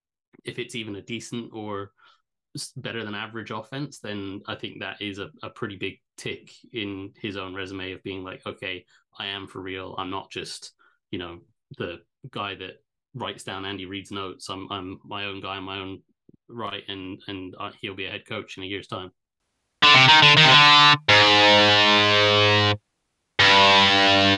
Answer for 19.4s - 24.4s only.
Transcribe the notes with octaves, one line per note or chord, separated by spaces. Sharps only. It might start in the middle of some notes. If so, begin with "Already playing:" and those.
D3
C3
D#3
D3
D#3
C3
D3
G#2
G2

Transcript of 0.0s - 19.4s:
if it's even a decent or better than average offense, then I think that is a, a pretty big tick in his own resume of being like, okay, I am for real. I'm not just, you know, the guy that writes down Andy Reid's notes. I'm I'm my own guy, my own right, and and uh, he'll be a head coach in a year's time